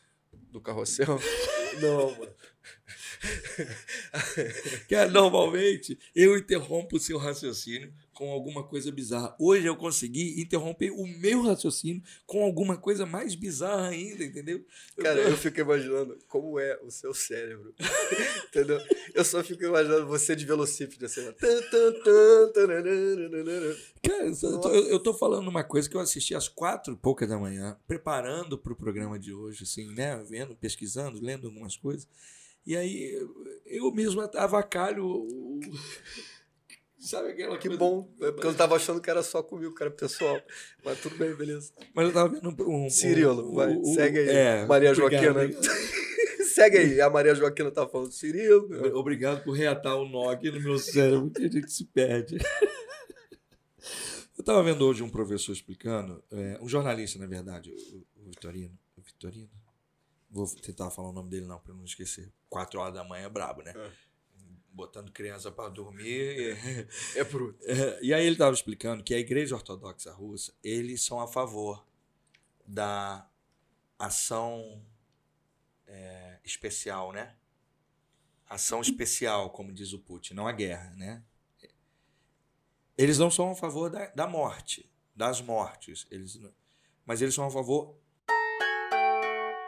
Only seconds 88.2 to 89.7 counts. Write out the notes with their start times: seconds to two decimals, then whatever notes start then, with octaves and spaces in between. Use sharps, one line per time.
88.28 A4 A#5
88.60 F#4 G#5
88.91 A3 G5
89.22 F#4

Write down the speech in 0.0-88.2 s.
do carrossel. Não, mano. é, normalmente eu interrompo o seu raciocínio com alguma coisa bizarra. Hoje eu consegui interromper o meu raciocínio com alguma coisa mais bizarra ainda, entendeu? Eu Cara, tô- eu fico imaginando como é o seu cérebro. Entendeu? Eu só fico imaginando você de velocípede assim. Cara, eu tô, eu- eu tô falando uma coisa que eu assisti às quatro e pouca da manhã, preparando para o programa de hoje, assim, né? Vendo, pesquisando, lendo algumas coisas. E aí eu- eu mesmo avacalho o. Sabe aquela Que coisa- bom. É porque eu tava achando que era só comigo, que era pessoal. Mas tudo bem, beleza. Mas eu tava vendo um. um- Cirilo, um- vai, um- segue aí. É, Maria obrigado, Joaquina. obrigado. segue aí. A Maria Joaquina tá falando Cirilo. Obrigado por reatar o nó aqui no meu cérebro, que a gente se perde. Eu estava vendo hoje um professor explicando, é, um jornalista, na verdade, o, o Vitorino. O Vitorino? Vou tentar falar o nome dele não, para não esquecer. Quatro horas da manhã é brabo, né? É. Botando criança para dormir. É bruto. É, e aí ele estava explicando que a Igreja Ortodoxa Russa, eles são a favor da ação é, especial, né? Ação especial, como diz o Putin, não a guerra, né? Eles não são a favor da, da morte, das mortes, eles, mas eles são a favor,